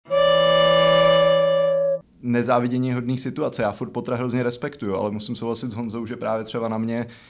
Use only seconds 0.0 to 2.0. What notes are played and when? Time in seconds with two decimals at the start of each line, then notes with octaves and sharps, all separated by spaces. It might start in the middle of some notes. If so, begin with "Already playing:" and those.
0.11 E3 C#5 D5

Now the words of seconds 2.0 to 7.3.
nezávidění hodných situace. Já furt Potra hrozně respektuju, ale musím souhlasit s Honzou, že právě třeba na mě